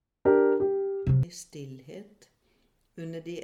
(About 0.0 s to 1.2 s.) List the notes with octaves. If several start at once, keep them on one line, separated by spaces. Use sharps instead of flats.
D4 G4 A#4
G4
C3 F#3